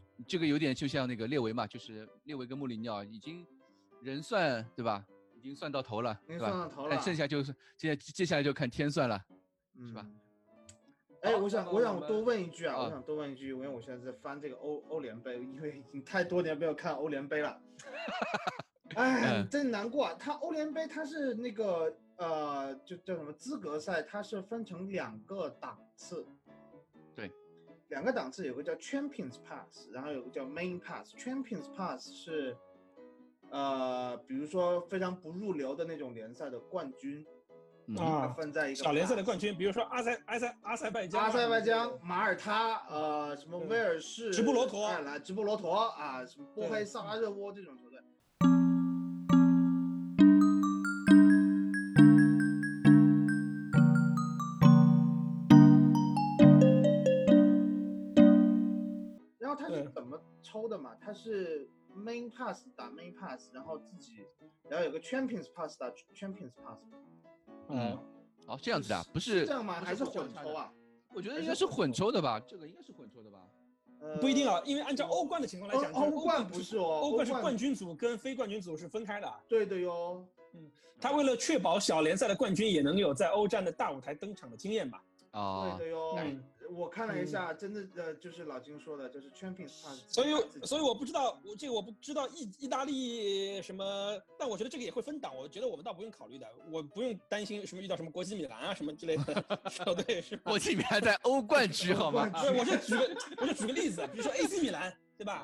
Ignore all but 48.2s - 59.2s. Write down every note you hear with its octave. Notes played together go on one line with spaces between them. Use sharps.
F3 C4 D6
F3 C4 D6
G3 D4
D#6
D6
F6
G3 D4 G6
G#6
G#6
D3 G#3 D4 G6
G#6
G6
G#6
D3 G#3 D4 G#6
G6
D3 F3 A#3 F6
F6
D#6
D6
D3 F3 A#3 C6
D3 G3 A#3 D4 A#5
A#5
G#5
D3 G3 A#3 D4 D5
C5
D5
C5
G3 A#3 D4 D5
G3 A#3 D4 D5